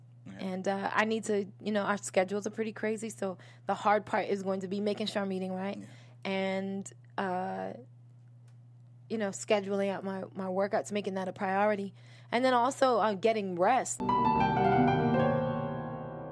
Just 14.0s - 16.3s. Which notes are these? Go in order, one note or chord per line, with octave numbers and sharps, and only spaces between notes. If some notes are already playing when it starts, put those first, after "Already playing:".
Already playing: C2 B2 G3 A5
B5
A#3
A5
C2
G5
G3 F#5
F5
F#5
B2
G5
A#3
C5
C#5